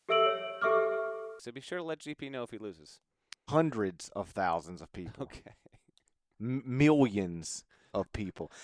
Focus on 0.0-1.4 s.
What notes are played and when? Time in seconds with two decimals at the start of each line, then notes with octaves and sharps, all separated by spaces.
0.09 G4 A4 E5 E6 D7 F#7
0.26 C#5
0.61 G4 A4 E5 C#6 D6 F6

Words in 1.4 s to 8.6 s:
So be sure to let GP know if he loses. hundreds of thousands of people, Okay. M- millions of people.